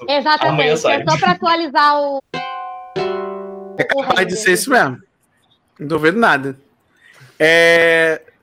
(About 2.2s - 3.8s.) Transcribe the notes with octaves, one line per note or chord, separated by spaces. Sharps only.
C5 F#5 G5
G3 F#4 E5 C6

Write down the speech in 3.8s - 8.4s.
É o capaz de render. ser isso mesmo. Não duvido nada. É,